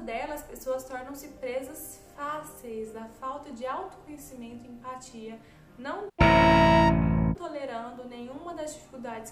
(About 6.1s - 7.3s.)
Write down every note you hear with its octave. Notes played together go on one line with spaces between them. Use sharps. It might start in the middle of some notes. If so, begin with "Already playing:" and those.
A1 F#2 C3 E4 A#5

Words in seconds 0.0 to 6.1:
dela, as pessoas tornam-se presas fáceis da falta de autoconhecimento e empatia, não